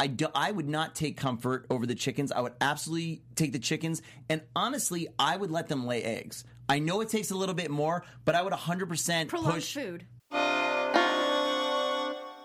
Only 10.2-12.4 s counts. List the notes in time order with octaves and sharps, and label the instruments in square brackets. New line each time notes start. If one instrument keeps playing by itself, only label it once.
[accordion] C3 D4 [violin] F4 D#5
[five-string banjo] D#4 F4 [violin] F#5 C#6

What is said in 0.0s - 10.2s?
I do, I would not take comfort over the chickens. I would absolutely take the chickens, and honestly, I would let them lay eggs. I know it takes a little bit more, but I would 100% Prolonged push food.